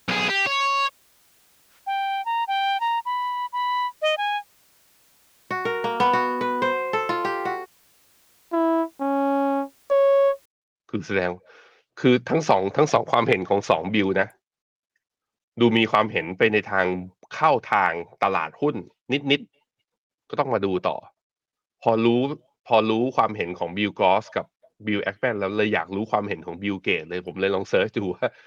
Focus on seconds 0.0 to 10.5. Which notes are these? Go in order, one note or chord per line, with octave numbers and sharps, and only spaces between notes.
B1 G#4
G4
C#5
G5
A#5
G5
A#5
B5
B5
D#5
G#5
F#4
A#4
A#3
B3
F#4
B4
C5
A4
F4
G4
F#4
E4
C#4
C#5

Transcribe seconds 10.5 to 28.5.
คือแสดงคือทั้งสองทั้งสองความเห็นของสองบิลนะดูมีความเห็นไปในทางเข้าทางตลาดหุ้นนิดๆ ก็ต้องมาดูต่อพอรู้พอรู้ความเห็นของบิลกรอสกับ บิลแอคแมนแล้วเลยอยากรู้ความเห็นของบิลเกตเลยผมเลยลอง search ดูว่า